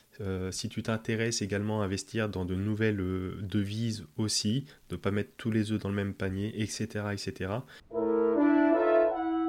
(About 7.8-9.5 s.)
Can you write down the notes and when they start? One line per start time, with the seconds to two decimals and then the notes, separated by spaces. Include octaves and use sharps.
7.92 A2 E4 A#4
8.35 D4 E4
8.72 D#4 F4 A4 B4 C#5 E5
9.11 E4 F#5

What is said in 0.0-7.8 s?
Euh, si tu t'intéresses également à investir dans de nouvelles euh, devises aussi, de ne pas mettre tous les œufs dans le même panier, etc., etc.,